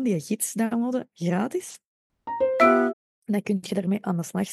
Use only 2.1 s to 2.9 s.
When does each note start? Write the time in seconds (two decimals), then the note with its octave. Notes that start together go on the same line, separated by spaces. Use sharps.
2.27 A#5
2.40 C5
2.60 B3 F4 G4 E5 E6 D7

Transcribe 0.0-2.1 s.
die gids downloaden, gratis.